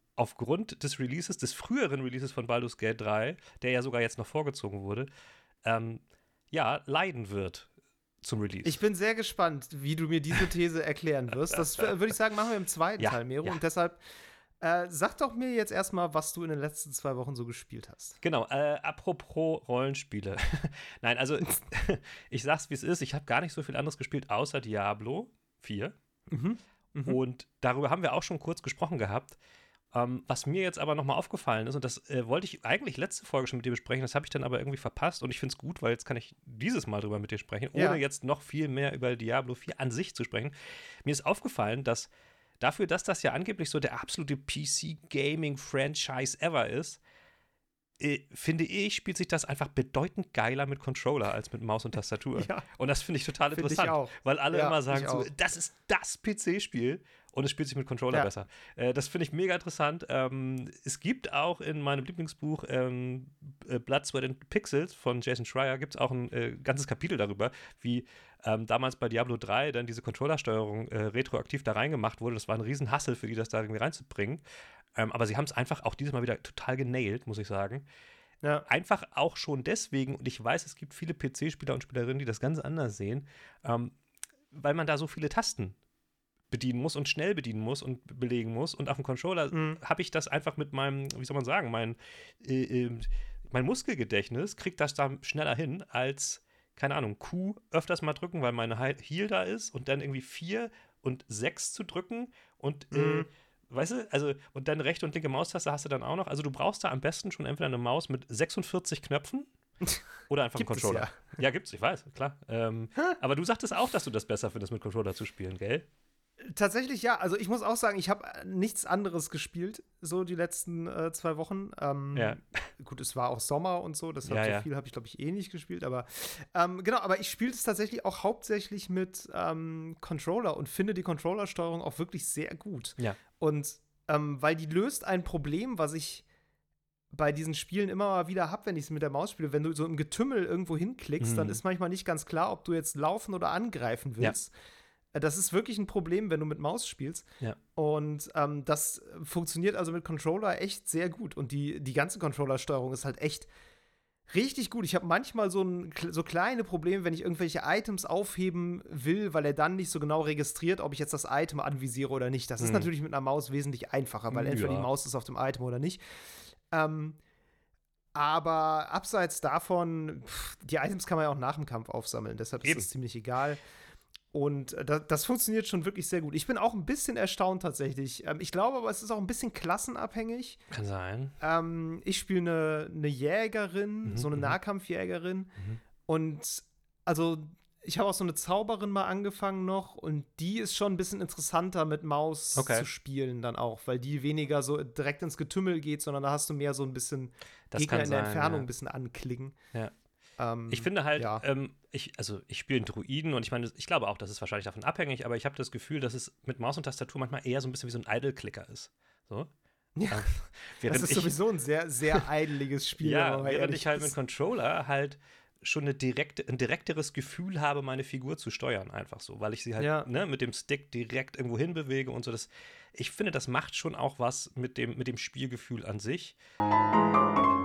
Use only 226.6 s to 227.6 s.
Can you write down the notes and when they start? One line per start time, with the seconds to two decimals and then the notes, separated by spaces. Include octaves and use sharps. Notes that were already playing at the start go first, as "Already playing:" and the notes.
Already playing: G#2 G#5 A#5
226.71 A5 B5
226.92 E3 G#3 A#5 C6
227.14 C6 D6
227.36 F#2 C#6
227.44 C6